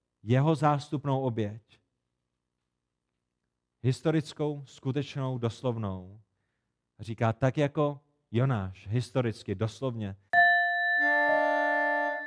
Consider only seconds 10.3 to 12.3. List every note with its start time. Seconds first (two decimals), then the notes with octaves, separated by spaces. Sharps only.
10.33 F5 A6
10.99 D4 F5
11.28 D#5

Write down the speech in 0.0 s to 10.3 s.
jeho zástupnou oběť, historickou, skutečnou, doslovnou. Říká, tak jako Jonáš historicky, doslovně,